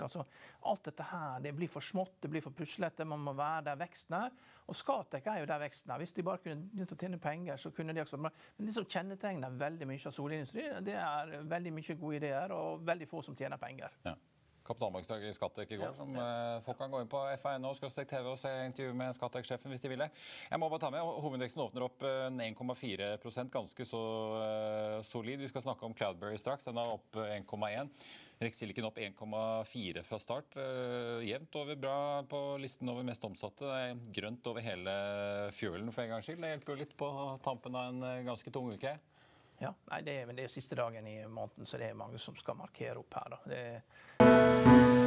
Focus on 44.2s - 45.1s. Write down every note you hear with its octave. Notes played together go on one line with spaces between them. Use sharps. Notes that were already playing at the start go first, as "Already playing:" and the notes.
Already playing: B2 A3 B4
B2 B3